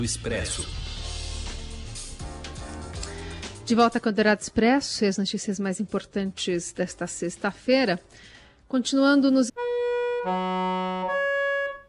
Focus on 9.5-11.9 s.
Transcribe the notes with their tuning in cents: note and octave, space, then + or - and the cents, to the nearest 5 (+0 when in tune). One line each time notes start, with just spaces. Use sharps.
B4 -35
F#3 +0
C#5 +15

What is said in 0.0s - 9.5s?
Expresso. De volta com o Eldorado Expresso e as notícias mais importantes desta sexta-feira. Continuando nos